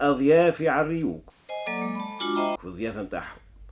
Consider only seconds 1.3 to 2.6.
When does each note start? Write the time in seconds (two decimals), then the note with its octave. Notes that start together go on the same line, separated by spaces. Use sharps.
1.49 C5 D#5 G#5
1.66 F#3 A#3 A4 D5 D6
1.82 G#3
1.95 A5 B5
2.19 G#3 D4 F4 F#4 G#5 D6
2.35 C5 D#5 E5 G5 A#5 B5